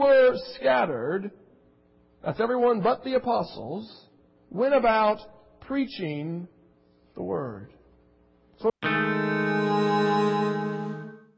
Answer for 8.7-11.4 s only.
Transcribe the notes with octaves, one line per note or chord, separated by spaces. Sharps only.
D#3 G#3 A3